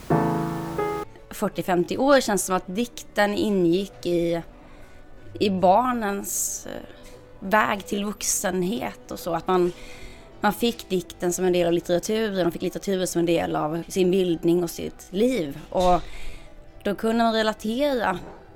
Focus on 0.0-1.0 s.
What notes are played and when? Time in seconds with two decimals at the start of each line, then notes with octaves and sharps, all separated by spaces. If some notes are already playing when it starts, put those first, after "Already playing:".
0.10 E2 C#3 E3 A3 A4
0.78 G#4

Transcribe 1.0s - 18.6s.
40-50 år känns det som att dikten ingick i, i barnens eh, väg till vuxenhet och så. Att man, man fick dikten som en del av litteraturen och fick litteraturen som en del av sin bildning och sitt liv. Och då kunde man relatera